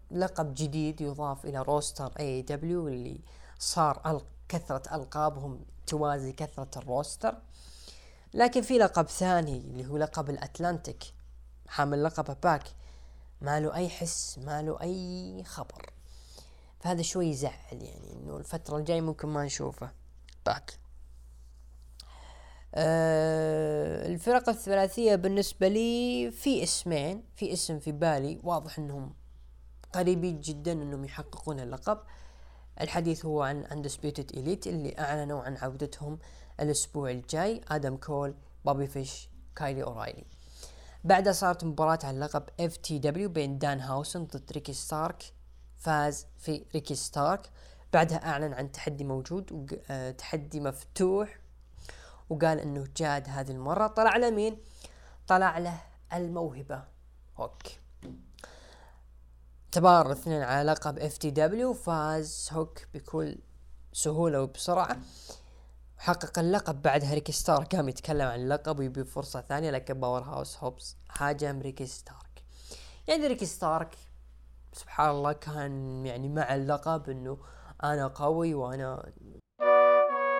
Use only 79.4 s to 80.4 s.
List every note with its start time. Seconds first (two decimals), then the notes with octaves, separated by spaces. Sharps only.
79.61 B3 F#4 D5
80.09 B3 C#5